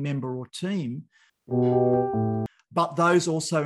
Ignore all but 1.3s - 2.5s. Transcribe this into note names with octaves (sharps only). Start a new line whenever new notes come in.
B2 G4
G4
G4
A2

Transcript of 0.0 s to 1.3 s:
member or team,